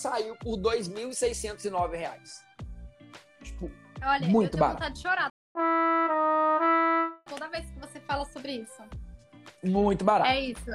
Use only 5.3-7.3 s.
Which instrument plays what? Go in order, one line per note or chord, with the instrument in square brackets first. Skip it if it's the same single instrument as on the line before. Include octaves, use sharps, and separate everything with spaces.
[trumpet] E4
D#4
E4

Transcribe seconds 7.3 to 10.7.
toda vez que você fala sobre isso. Muito barato. É isso.